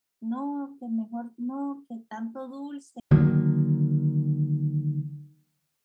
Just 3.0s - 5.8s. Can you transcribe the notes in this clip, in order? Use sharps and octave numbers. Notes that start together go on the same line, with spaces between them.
D3 D#3 F#3 A#3